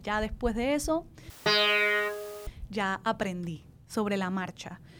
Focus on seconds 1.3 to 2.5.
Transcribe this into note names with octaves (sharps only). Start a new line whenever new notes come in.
G#3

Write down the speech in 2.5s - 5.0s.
ya aprendí sobre la marcha.